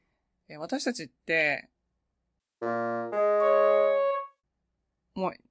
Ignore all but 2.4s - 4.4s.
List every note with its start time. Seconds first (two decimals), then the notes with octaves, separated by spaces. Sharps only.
2.62 A#2
3.12 G#3
3.41 C#5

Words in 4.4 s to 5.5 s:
もう